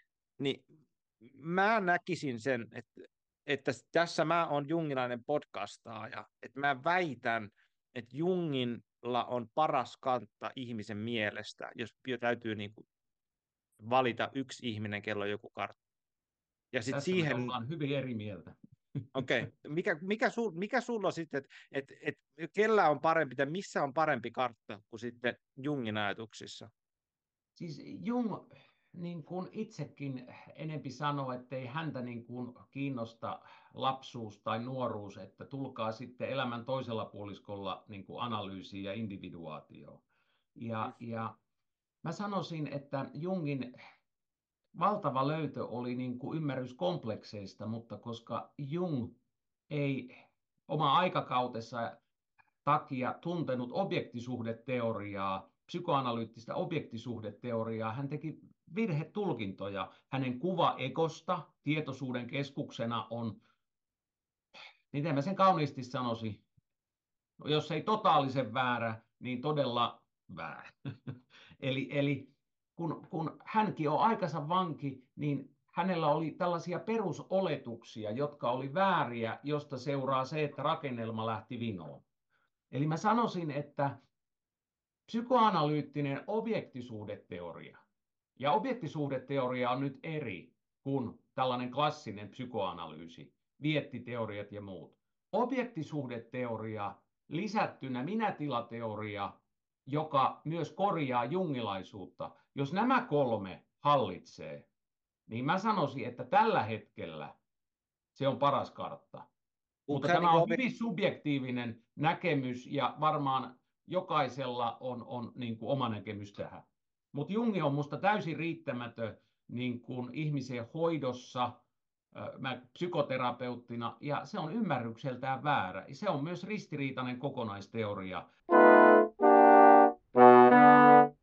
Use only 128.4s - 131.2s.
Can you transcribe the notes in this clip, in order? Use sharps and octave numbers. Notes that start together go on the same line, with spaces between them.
A3 B3 D#4 F4 A4 B4
A#3 D4 F#4 G4
B2
D3 B3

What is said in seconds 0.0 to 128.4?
niin mä näkisin sen, että että tässä mä oon jungilainen podcastaaja, että mä väitän, että Jungilla on paras kantta ihmisen mielestä, jos täytyy niin kuin valita yksi ihminen, kello on joku kartta. Ja sit Tässä siihen... ollaan hyvin eri mieltä. Okei. Okay. Mikä, mikä, sul, mikä sulla on sitten, että et, et, kellä on parempi tai missä on parempi kartta kuin sitten Jungin ajatuksissa? Siis Jung niin kuin itsekin enempi sanoo, että ei häntä niin kuin kiinnosta lapsuus tai nuoruus, että tulkaa sitten elämän toisella puoliskolla niin kuin analyysiin ja individuaatioon. Ja, ja mä sanoisin, että Jungin valtava löytö oli niin kuin ymmärrys komplekseista, mutta koska Jung ei oma aikakautensa takia tuntenut objektisuhdeteoriaa, psykoanalyyttistä objektisuhdeteoriaa, hän teki virhetulkintoja. Hänen kuva ekosta tietoisuuden keskuksena on, miten mä sen kauniisti sanoisin, no, jos ei totaalisen väärä, niin todella väärä. eli, eli kun, kun hänkin on aikansa vanki, niin hänellä oli tällaisia perusoletuksia, jotka oli vääriä, josta seuraa se, että rakennelma lähti vinoon. Eli mä sanoisin, että psykoanalyyttinen objektisuudeteoria, ja objektisuudeteoria on nyt eri kuin tällainen klassinen psykoanalyysi, viettiteoriat ja muut. Objektisuhdeteoria lisättynä minätilateoria, joka myös korjaa jungilaisuutta. Jos nämä kolme hallitsee, niin mä sanoisin, että tällä hetkellä se on paras kartta. Mutta tämä on hyvin subjektiivinen näkemys ja varmaan jokaisella on, on niin kuin oma näkemys tähän. Mutta Jungi on minusta täysin riittämätön niin kuin ihmisen hoidossa, mä psykoterapeuttina, ja se on ymmärrykseltään väärä. Se on myös ristiriitainen kokonaisteoria.